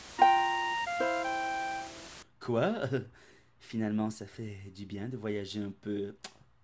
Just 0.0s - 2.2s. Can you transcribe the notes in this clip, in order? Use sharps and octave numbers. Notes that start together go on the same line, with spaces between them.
F4 G5 A#5
F5
E4 C5
G5